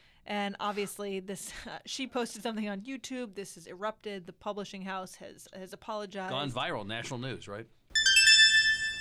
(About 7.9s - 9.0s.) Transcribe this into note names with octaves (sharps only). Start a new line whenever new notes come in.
A6
G6
E7
A6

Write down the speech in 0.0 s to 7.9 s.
And obviously, this uh, she posted something on YouTube. This has erupted. The publishing house has has apologized. Gone viral, national news, right?